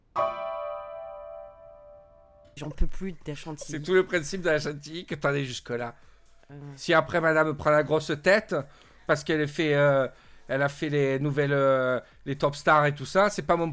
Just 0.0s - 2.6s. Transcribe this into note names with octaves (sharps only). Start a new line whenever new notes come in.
D5 E5 G5 B5 C#6 D#6